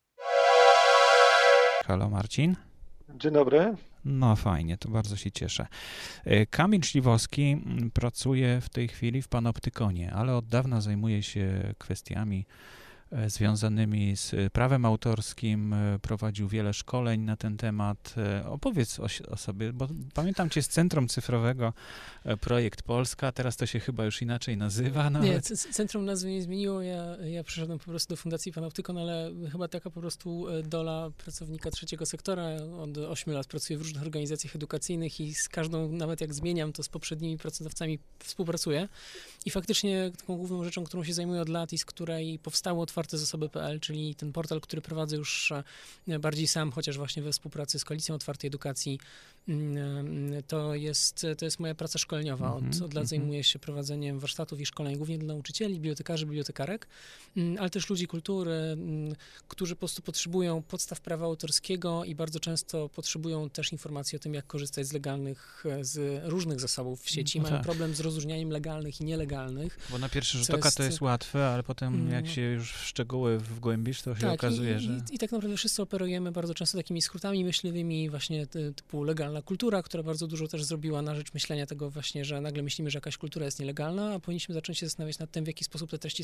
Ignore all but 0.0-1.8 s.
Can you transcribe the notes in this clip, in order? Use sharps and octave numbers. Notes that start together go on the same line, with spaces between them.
B4 C#5 E5 F5 G5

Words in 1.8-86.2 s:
Halo Marcin. Dzień dobry. No fajnie, to bardzo się cieszę. E, Kamil Śliwowski pracuje w tej chwili w Panoptykonie, ale od dawna zajmuje się kwestiami związanymi z e, prawem autorskim, e, prowadził wiele szkoleń na ten temat. Opowiedz o, o, sobie, bo pamiętam cię z Centrum Cyfrowego Projekt Polska, teraz to się chyba już inaczej nazywa. No, nie, Centrum nazwy nie zmieniło, ja, ja przyszedłem po prostu do Fundacji Panoptykon, ale chyba taka po prostu dola pracownika trzeciego sektora. Od 8 lat pracuję w różnych organizacjach edukacyjnych i z każdą, nawet jak zmieniam, to z poprzednimi pracodawcami współpracuję. I faktycznie taką główną rzeczą, którą się zajmuję od lat i z której powstało otwarte zasoby.pl, czyli ten portal, który prowadzę już e, bardziej sam, chociaż właśnie we współpracy z Koalicją Otwartej Edukacji. Mm, e, to jest, to jest moja praca szkoleniowa. Od, mhm, od lat mhm. zajmuję się prowadzeniem warsztatów i szkoleń, głównie dla nauczycieli, bibliotekarzy, bibliotekarek, mm, ale też ludzi kultury, mm, którzy po prostu potrzebują podstaw prawa autorskiego i bardzo często potrzebują też informacji o tym, jak korzystać z legalnych, e, z różnych zasobów w sieci. No Mają tak. problem z rozróżnianiem legalnych i nielegalnych. Bo na pierwszy rzut oka to jest łatwe, ale potem jak się już szczegóły wgłębisz, to się tak, okazuje, i, że... I, I, tak naprawdę wszyscy operujemy bardzo często takimi skrótami myśliwymi, właśnie typu legalna kultura, która bardzo dużo też zrobiła na rzecz myślenia tego właśnie, że nagle myślimy, że jakaś kultura jest nielegalna, a powinniśmy zacząć się zastanawiać nad tym, w jaki sposób te treści